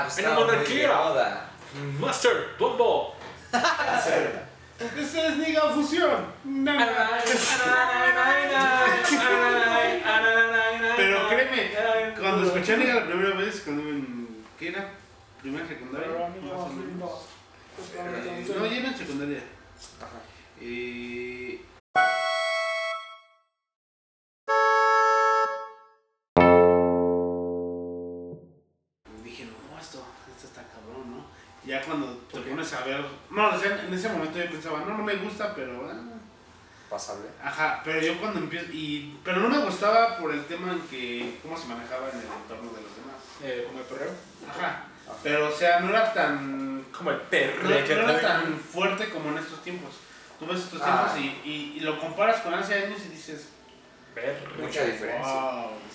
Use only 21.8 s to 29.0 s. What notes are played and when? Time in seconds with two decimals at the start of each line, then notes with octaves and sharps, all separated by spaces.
21.96 E5 F#5 C#6
24.48 A4 C#5
26.37 F2 A4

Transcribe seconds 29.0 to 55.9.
dije, no, esto, esto está cabrón, ¿no? Ya cuando te pones a ver. No, en ese momento yo pensaba, no, no me gusta, pero. ah, Pasable. Ajá, pero yo cuando empiezo. Y, pero no me gustaba por el tema en que. cómo se manejaba en el entorno de los demás. Eh, como el perreo. Ajá. Pero, o sea, no era tan. Como el No, perreo. no era tan fuerte como en estos tiempos. Tú ves estos Ah. tiempos y, y, y lo comparas con hace años y dices, Mucha diferencia. wow,